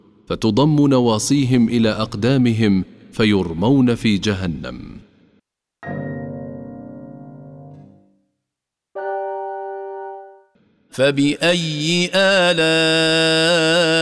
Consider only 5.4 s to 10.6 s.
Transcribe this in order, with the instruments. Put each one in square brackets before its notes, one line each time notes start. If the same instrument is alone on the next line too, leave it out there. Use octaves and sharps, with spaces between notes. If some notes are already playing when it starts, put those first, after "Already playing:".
[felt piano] G1 C3 A#3 F5 A#6
[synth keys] G4 D5 G5 A#5 F#6